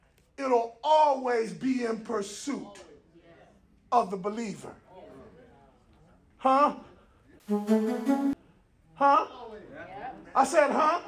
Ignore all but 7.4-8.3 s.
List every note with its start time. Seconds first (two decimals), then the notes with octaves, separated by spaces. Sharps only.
7.48 G#3
7.68 A3
7.87 B3
8.06 C#4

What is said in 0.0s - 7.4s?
it'll always be in pursuit of the believer. Huh?